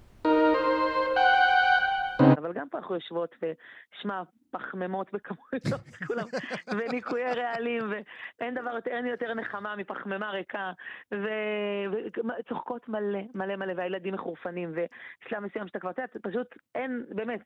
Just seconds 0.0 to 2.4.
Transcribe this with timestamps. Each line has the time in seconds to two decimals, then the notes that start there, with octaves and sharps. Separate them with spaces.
0.25 D#4 A#4
0.54 C5
1.16 F#5 G5
2.19 C#3 B3 C4 D#4